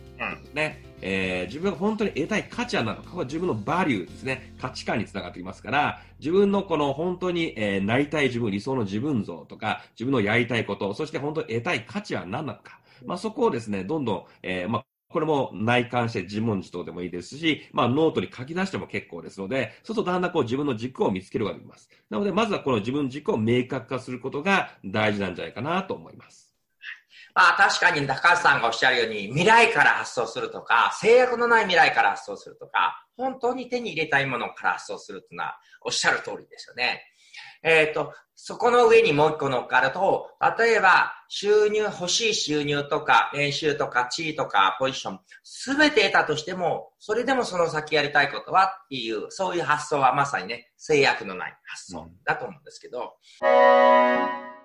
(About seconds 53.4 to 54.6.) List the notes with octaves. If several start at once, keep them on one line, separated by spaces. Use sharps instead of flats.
B3 C#4 F#4 C#5 D#5 B5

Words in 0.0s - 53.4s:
うん。ね。えー、自分が本当に得たい価値は何なのか、自分のバリューですね、価値観につながってきますから、自分のこの本当に、えー、なりたい自分、理想の自分像とか、自分のやりたいこと、そして本当に得たい価値は何なのか。まあ、そこをですね、どんどん、えー、まあ、これも内観して自問自答でもいいですし、まあノートに書き出しても結構ですので、そうするとだんだんこう自分の軸を見つけることができます。なので、まずはこの自分軸を明確化することが大事なんじゃないかなと思います。まあ確かに高橋さんがおっしゃるように未来から発想するとか、制約のない未来から発想するとか、本当に手に入れたいものから発想するというのはおっしゃる通りですよね。えっ、ー、と、そこの上にもう一個乗っかると、例えば、収入、欲しい収入とか、練習とか、地位とか、ポジション、すべて得たとしても、それでもその先やりたいことはっていう、そういう発想はまさにね、制約のない発想だと思うんですけど、